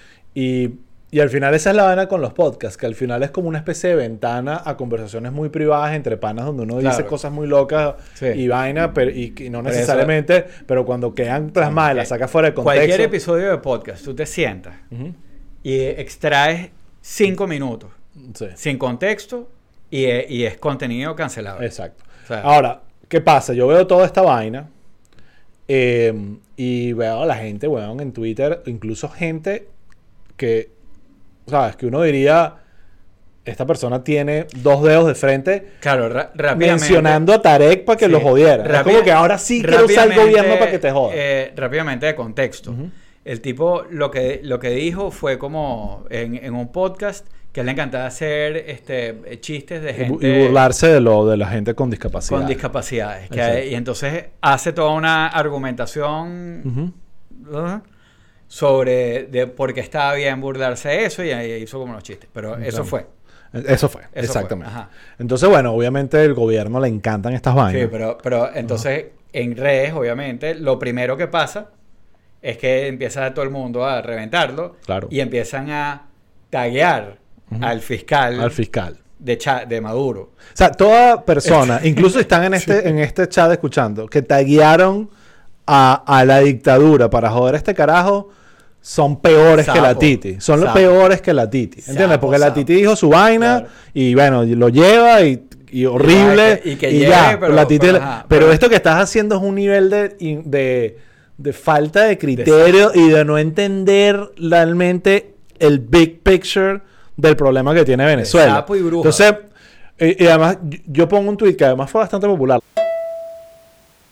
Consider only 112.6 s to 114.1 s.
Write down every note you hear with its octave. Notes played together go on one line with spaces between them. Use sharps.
E5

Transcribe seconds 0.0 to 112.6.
y, y al final esa es la vaina con los podcasts, que al final es como una especie de ventana a conversaciones muy privadas entre panas donde uno dice cosas muy locas Sí. y vaina, pero, y, y no Pero necesariamente, pero cuando quedan plasmadas y las sacas fuera de contexto. Cualquier episodio de podcast, tú te sientas Ujú. Y extraes cinco minutos Sí, sin contexto y, e- y es contenido cancelable. exacto. O sea, Ahora, ¿qué pasa? Yo veo toda esta vaina eh, y veo a la gente, weón, en Twitter, incluso gente que, ¿sabes? Que uno diría, esta persona tiene dos dedos de frente claro, ra- rápidamente. mencionando a Tarek para que Sí. lo jodiera. Es como que ahora sí quiero usar el gobierno para que te joda. eh, rápidamente de contexto. El tipo lo que, lo que dijo fue como en, en un podcast que le encantaba hacer este, chistes de gente y burlarse de lo de la gente con discapacidad. con discapacidades. que Exacto. hay- y entonces hace toda una argumentación sobre de por qué estaba bien burlarse de eso y ahí hizo como los chistes. Pero eso fue. Eso fue, Eso fue, exactamente. Entonces, bueno, obviamente el gobierno le encantan estas vainas. Sí, pero, pero entonces en redes, obviamente, lo primero que pasa es que empieza todo el mundo a reventarlo Claro. y empiezan a taguear al fiscal Al fiscal. de, Cha- de Maduro. O sea, toda persona, incluso están en este, en este chat escuchando, que taguearon a, a la dictadura para joder a este carajo, son peores que la. Titi. Son los peores que la Titi. ¿Entiendes? Sapo, Porque la. Titi dijo su vaina Claro. y bueno, lo lleva y, y horrible. Y que- y que y lleve, ya. pero- la Titi- pero, ajá, pero pero- esto que estás haciendo es un nivel de, de, de falta de criterio y de no entender realmente el big picture del problema que tiene Venezuela. sapo y bruja. Entonces, y, y además, yo, pongo un tweet que además fue bastante popular.